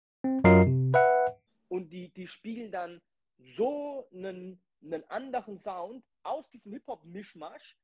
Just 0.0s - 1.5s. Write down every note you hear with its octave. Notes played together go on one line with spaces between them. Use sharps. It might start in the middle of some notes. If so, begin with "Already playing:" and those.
C4
F#2 F#3 F4 A#4 D#5 C7
C3
B4 E5 F#5